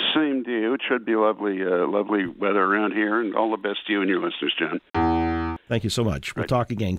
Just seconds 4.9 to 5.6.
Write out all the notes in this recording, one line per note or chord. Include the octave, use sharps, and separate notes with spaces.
E2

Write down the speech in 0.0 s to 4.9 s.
Same to you. It should be lovely, uh, lovely weather around here, and all the best to you and your listeners, John.